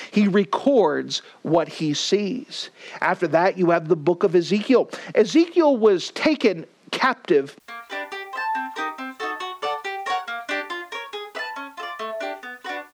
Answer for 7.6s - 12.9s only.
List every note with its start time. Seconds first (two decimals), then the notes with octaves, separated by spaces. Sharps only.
7.68 A#3
7.90 D4 G4 B4
8.12 G4
8.33 C5 E5 A5
8.55 C4
8.76 D#4 G4 A#4
8.98 C4
9.20 D#4 F#4 A4
9.40 F#4
9.62 A4 D5 F#5
9.85 G4
10.06 A#4 C#5 F#5
10.28 A#3
10.49 D4 G4
10.70 F4
10.92 A#4 C#5
11.13 G#4
11.35 B4 E5
11.39 A5
11.56 C#4
11.77 F4 A4
11.83 D5
11.99 A3
12.21 D4 G4
12.43 B3
12.64 D4 F#4 B4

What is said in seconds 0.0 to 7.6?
he records what he sees. After that, you have the book of Ezekiel. Ezekiel was taken captive